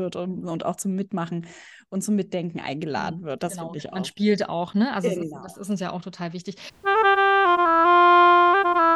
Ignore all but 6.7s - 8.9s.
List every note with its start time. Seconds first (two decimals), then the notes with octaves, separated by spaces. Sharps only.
6.86 G4
6.95 A4
7.04 G4
7.16 G4
7.46 F4
7.57 F4
7.65 E4
7.85 F4
8.54 G4
8.64 F4
8.75 F4
8.79 E4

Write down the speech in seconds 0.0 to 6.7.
wird und, und auch zum Mitmachen und zum Mitdenken eingeladen wird. Das genau. finde ich auch. Man spielt auch, ne? Also genau. das, ist, das, ist, uns ja auch total wichtig.